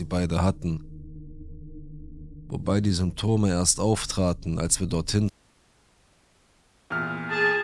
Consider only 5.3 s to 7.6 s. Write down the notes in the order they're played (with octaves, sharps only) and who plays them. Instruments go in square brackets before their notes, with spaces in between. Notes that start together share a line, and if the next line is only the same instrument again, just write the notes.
[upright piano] E2 A#2 F6
[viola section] G#4 [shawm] A5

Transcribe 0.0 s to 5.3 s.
beide hatten. Wobei die Symptome erst auftraten, als wir dorthin